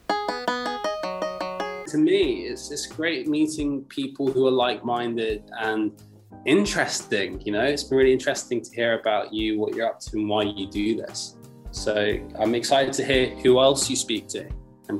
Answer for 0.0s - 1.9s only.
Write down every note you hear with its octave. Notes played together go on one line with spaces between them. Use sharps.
G#4
B3
B3
G#4
D#5
F#3
D#5
F#3
G#4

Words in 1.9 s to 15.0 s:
to me. It's it's great meeting people who are like minded and interesting. You know, it's been really interesting to hear about you, what you're up to, and why you do this. So I'm excited to hear who else you speak to and